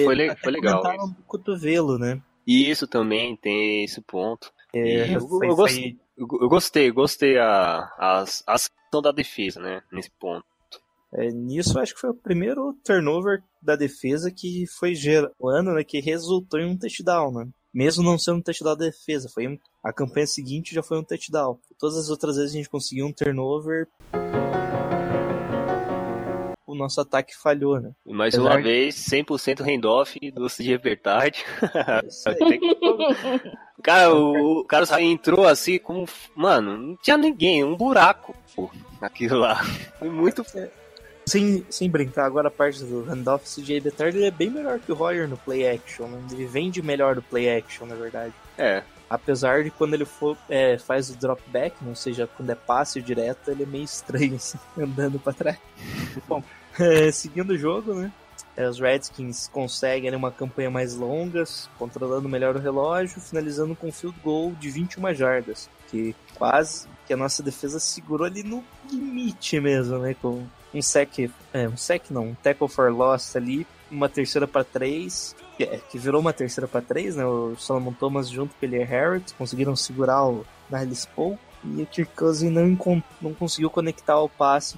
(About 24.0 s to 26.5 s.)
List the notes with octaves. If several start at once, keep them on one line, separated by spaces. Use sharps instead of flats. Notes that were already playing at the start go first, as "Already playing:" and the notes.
F2 F4 G#4
C#3 F3 A#3 C#4 F4 G#4
F2 F#4
C#3 F3 A#3 C#4
F2 F4
C#3 F3 A#3 C#4
F2
C#3 F3 A#3 C#4
A#2 F#4
F#3 C#4 F4
A#2
F#3 C#4 F4